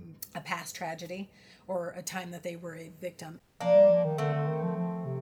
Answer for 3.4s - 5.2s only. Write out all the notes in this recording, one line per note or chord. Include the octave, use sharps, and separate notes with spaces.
F3 A#3 D4
G3
F3
D#3
D3 A3 C4
D3
D#3
F3
F3
C3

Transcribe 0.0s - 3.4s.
a past tragedy or a time that they were a victim.